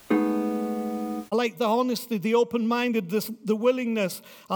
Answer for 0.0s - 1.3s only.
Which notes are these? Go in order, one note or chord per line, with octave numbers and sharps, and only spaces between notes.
G#3 A3 B3 D#4 G#4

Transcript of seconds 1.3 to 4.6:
like the honesty, the open mindedness, the willingness. I